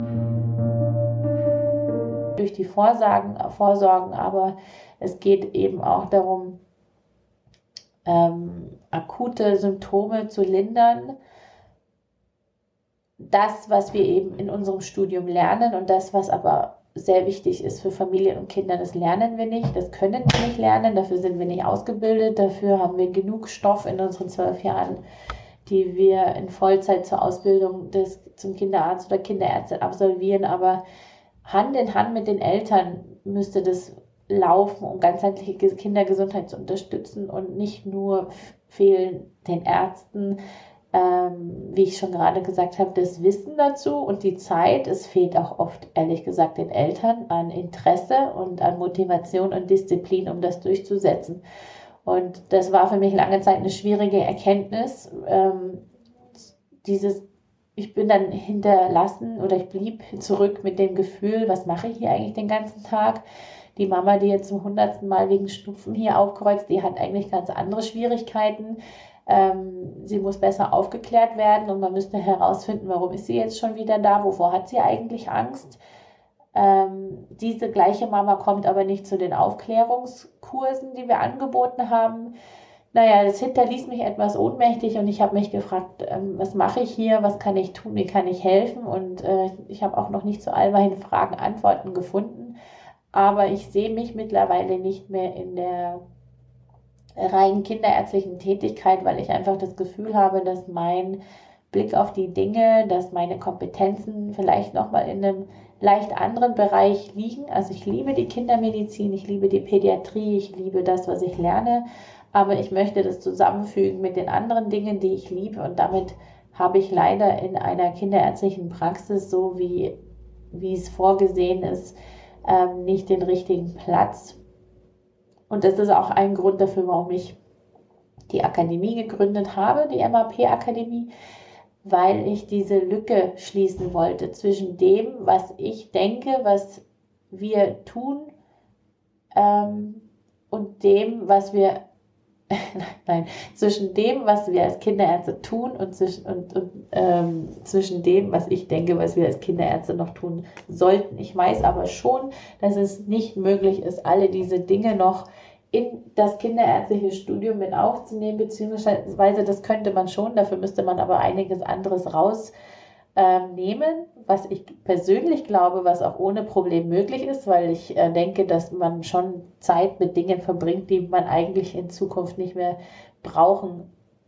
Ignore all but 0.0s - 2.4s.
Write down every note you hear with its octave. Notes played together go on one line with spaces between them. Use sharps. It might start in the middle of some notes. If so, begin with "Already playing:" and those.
Already playing: A#2
A#2
A#2
A#2
D4
D4
D4
D4
D4
A#3
D4